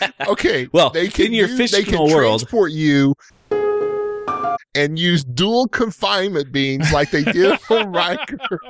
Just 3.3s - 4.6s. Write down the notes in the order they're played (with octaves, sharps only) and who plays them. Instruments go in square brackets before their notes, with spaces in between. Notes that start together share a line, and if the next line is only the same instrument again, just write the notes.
[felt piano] G#4
G#4
D6
F5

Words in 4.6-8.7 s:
and use dual confinement beams like they did on Riker